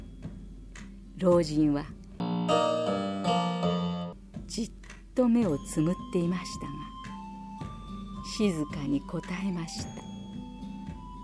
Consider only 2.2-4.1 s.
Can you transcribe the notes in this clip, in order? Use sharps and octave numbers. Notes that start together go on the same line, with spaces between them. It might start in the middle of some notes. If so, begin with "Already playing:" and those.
Already playing: A#1
A#2 A#3 D#4
G2
F3 A#3
F2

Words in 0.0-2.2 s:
老人は